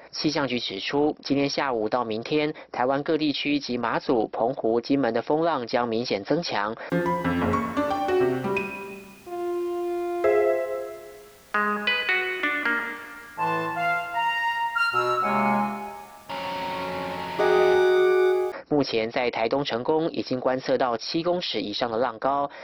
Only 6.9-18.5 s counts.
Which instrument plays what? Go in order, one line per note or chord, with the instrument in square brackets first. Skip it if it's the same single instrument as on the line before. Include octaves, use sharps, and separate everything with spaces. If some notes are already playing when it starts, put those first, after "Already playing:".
[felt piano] F3
B5
F2
F#1
C#6
D4
G5
F#4
C3
G3
D#7
[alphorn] F4
[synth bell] G#4 C5 [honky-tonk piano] E5
[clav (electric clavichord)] G#3
B4
F#4
D4
A#3
[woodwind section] A2 E3 A5 C6
F5
A#5
F6
B2 E6
C#2 C3 G#3 A#3 F#5 G#5
[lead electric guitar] F2 F#3 [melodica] C#4
[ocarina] F#4 [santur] G#4 D#5 G5 [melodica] F#5 D6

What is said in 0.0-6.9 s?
气象局指出，今天下午到明天，台湾各地区及马祖、澎湖、金门的风浪将明显增强。